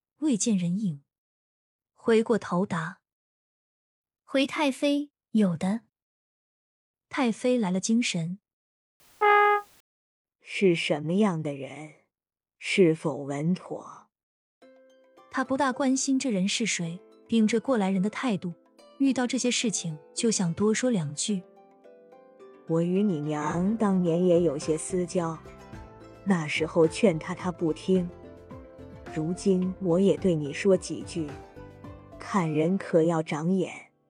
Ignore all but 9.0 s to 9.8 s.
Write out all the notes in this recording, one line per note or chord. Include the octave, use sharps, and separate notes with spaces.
G#4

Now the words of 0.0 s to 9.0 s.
未见人影。回过头答：“回太妃，有的。”太妃来了精神。